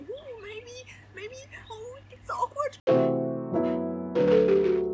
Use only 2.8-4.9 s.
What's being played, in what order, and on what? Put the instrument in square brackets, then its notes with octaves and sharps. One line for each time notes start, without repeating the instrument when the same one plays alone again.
[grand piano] C3 E3 A3 C4 F#4 [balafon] C5
[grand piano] F#2 F#3 B3 E4
[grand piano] D2 D3 F#3 [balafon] B4
[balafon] B4
A4
G4
F#4